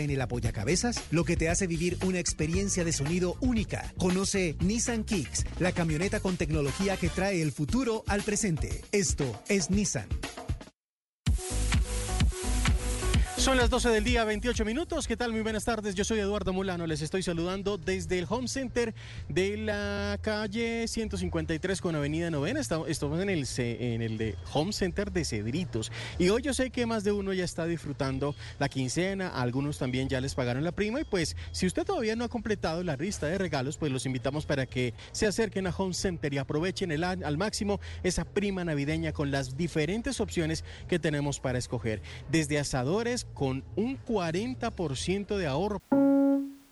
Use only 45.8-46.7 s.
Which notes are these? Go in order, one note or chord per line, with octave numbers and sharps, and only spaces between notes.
C#4